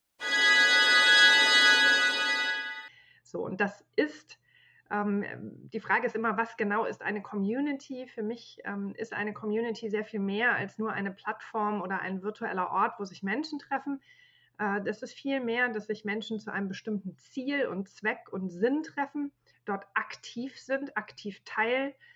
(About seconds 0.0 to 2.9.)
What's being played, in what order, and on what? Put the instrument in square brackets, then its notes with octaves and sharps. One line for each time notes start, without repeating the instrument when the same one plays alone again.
[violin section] A5 D#6 F#6 G#6 B6